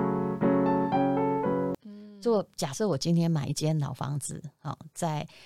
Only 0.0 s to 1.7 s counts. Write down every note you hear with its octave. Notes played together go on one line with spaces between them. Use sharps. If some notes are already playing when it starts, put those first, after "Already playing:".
Already playing: C#3 F#3 A3 C#4
C#3 F#3 A3 C#4
A5
C#3 F#3 C#4 G5
A4
C#3 F#3 C#4 B4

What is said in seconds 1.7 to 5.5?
嗯，就假设我今天买一间老房子，好，在